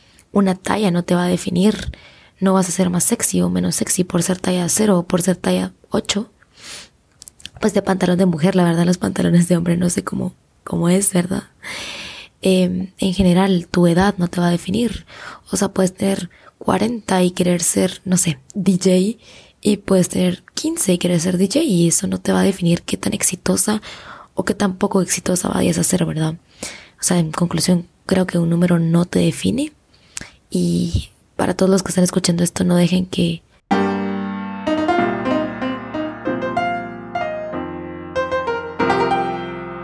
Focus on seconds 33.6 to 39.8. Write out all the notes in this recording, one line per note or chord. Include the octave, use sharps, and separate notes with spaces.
G2 G3 A#3 G4
D#4
D#4
F4
C2 A#2 G3
C4
D#4
C4
D#4
C2 A#2 F3 C4 C5
C5
F5
F5
D#5
F2 D#3 C4
C5
C5
A#4
C2 C3 F3 C4 A#4
G4
A#4
G5